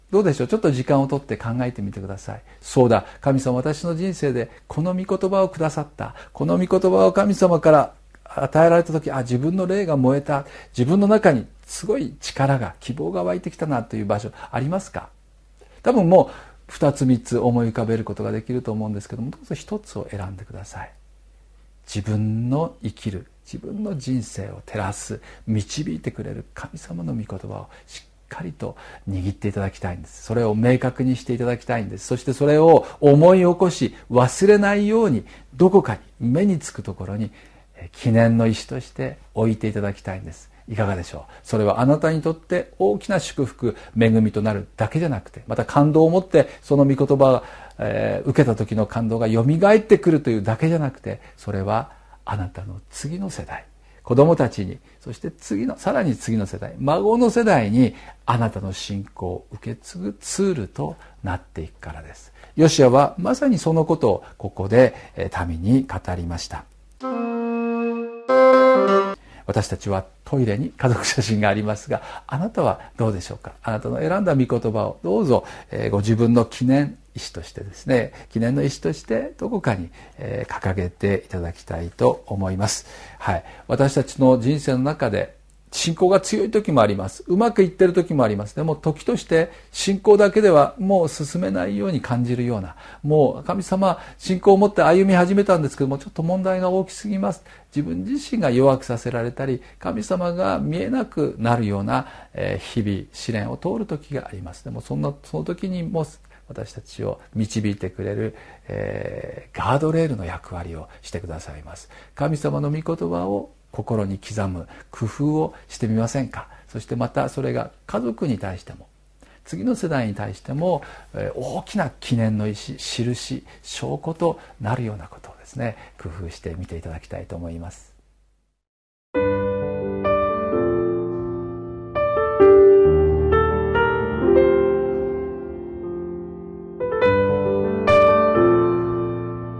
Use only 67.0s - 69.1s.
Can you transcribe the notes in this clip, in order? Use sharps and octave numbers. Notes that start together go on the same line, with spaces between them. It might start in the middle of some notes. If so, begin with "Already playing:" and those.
C4
A#3
C4
C4
G3
G3